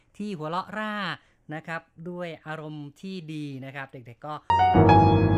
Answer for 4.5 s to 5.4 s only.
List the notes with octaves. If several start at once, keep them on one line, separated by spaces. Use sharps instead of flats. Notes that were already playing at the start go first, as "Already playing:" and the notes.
Already playing: F#2 A#5
F#5
G#1 F#2 E3 A#3 F#5
G#5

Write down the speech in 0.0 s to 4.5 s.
ที่หัวเราะร่านะครับ ด้วยอารมณ์ที่ดีนะครับ เด็กๆก็